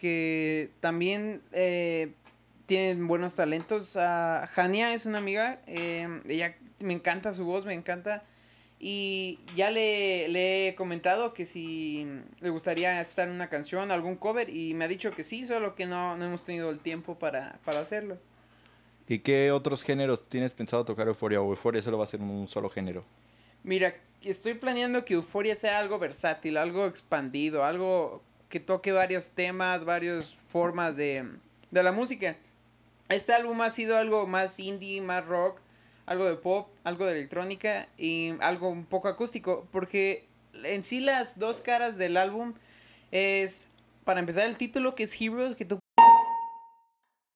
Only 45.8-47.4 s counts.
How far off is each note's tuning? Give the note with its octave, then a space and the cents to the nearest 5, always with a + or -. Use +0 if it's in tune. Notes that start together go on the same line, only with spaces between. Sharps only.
A#5 -25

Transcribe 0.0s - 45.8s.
que también eh, tienen buenos talentos. Ah, Jania es una amiga, eh, ella me encanta su voz, me encanta. Y ya le, le he comentado que si le gustaría estar en una canción, algún cover, y me ha dicho que sí, solo que no, no hemos tenido el tiempo para, para hacerlo. ¿Y qué otros géneros tienes pensado tocar euforia o euforia solo va a ser un solo género? Mira, estoy planeando que Euforia sea algo versátil, algo expandido, algo que toque varios temas, varias formas de, de la música. Este álbum ha sido algo más indie, más rock, algo de pop, algo de electrónica y algo un poco acústico, porque en sí las dos caras del álbum es, para empezar, el título que es Heroes, que tú